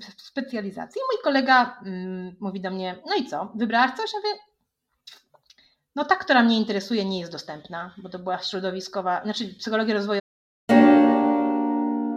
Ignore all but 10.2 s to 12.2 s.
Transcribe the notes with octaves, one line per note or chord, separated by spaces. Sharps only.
A#3 D4 F#4 G4 C#5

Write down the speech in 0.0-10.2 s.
specjalizację. I mój kolega mm, mówi do mnie, no i co, wybrałaś coś? Ja mówię, no ta, która mnie interesuje, nie jest dostępna, bo to była środowiskowa, znaczy psychologia rozwoju